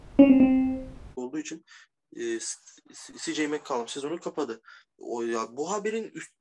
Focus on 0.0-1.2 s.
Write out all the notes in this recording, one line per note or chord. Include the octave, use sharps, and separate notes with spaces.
C#4
C4
C4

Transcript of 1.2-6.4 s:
olduğu için e, CJ McCollum sezonu kapadı. O ya bu haberin üst,